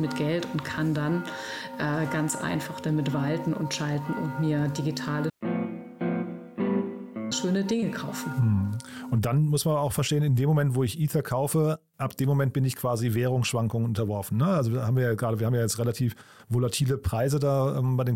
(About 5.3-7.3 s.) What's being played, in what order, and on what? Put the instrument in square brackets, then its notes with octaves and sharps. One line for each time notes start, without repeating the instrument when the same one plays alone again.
[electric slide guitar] A2 F3 B3
A2 F3 B3
A2 G3 B3
A2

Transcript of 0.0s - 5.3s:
mit Geld und kann dann äh, ganz einfach damit walten und schalten und mir digitale